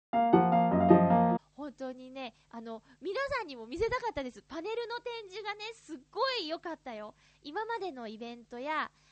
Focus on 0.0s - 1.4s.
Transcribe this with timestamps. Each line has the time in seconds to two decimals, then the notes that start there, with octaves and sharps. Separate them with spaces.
0.13 A#3 F5
0.33 F3 F#5
0.52 A#3 F5
0.71 F#2 D#5
0.80 F5
0.89 F3 D#5
1.10 A#3